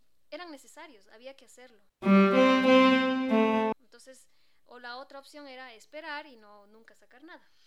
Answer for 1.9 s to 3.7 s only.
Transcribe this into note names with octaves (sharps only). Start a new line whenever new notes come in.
G3
C4
C4
A3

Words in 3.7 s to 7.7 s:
Entonces, o la otra opción era esperar y no nunca sacar nada.